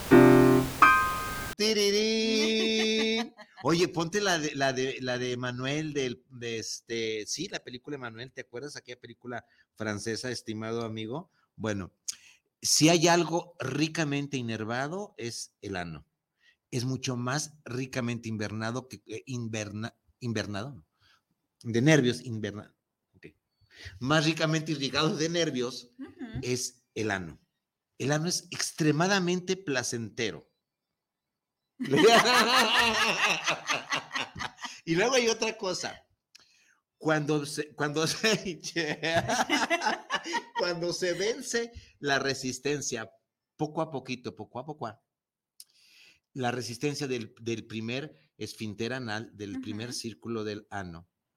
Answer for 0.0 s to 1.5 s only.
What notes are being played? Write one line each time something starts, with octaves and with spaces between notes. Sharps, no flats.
C3 F3 D4
C6 D#6 G6 D7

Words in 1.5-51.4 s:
tirirín. Oye, ponte la de, la de, la de Manuel del, de este, sí, la película Emanuel, ¿te acuerdas aquella película francesa, estimado amigo? Bueno, si hay algo ricamente inervado es el ano. Es mucho más ricamente invernado que eh, inverna, invernado, de nervios, invernado. Okay. Más ricamente irrigado de nervios es el ano. El ano es extremadamente placentero. y luego hay otra cosa. Cuando se, cuando se, cuando se vence la resistencia, poco a poquito, poco a poco, la resistencia del, del primer esfínter anal, del primer círculo del ano,